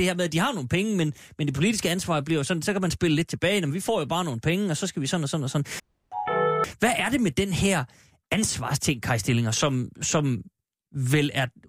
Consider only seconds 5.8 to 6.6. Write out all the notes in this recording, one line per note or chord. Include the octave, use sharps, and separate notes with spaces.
F#5 G#5 A#5
D#3 F#3 G4 A4 B4 E5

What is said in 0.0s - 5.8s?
Det her med, at de har nogle penge, men, men det politiske ansvar bliver jo sådan, så kan man spille lidt tilbage. Men vi får jo bare nogle penge, og så skal vi sådan og sådan og sådan.